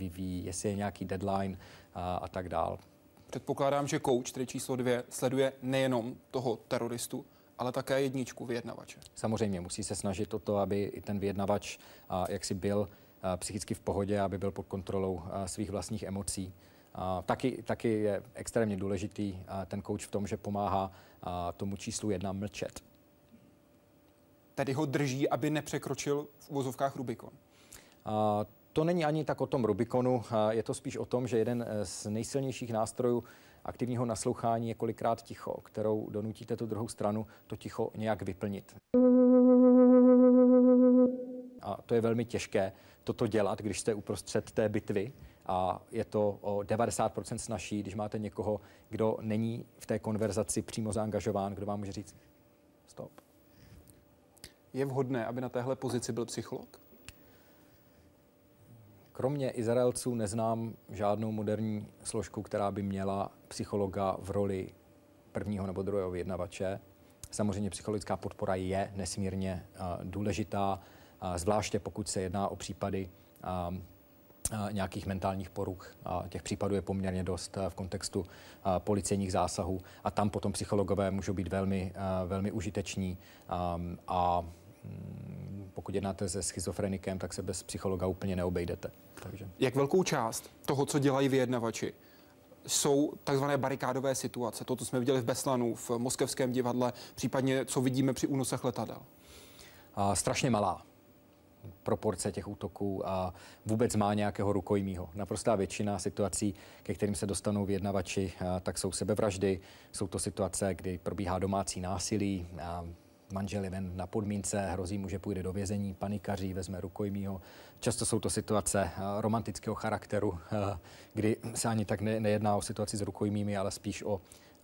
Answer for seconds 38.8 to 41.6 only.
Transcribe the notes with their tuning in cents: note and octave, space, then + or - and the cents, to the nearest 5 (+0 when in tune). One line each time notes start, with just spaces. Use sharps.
B3 +25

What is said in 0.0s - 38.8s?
vyvíjí, jestli je nějaký deadline a, a tak dál. Předpokládám, že kouč, tedy číslo dvě, sleduje nejenom toho teroristu, ale také jedničku vyjednavače. Samozřejmě musí se snažit o to, aby i ten vyjednavač jak si byl psychicky v pohodě, aby byl pod kontrolou svých vlastních emocí. A taky, taky je extrémně důležitý ten coach v tom, že pomáhá tomu číslu jedna mlčet. Tedy ho drží, aby nepřekročil v uvozovkách Rubikon. A to není ani tak o tom Rubikonu, je to spíš o tom, že jeden z nejsilnějších nástrojů aktivního naslouchání je kolikrát ticho, kterou donutíte tu druhou stranu to ticho nějak vyplnit.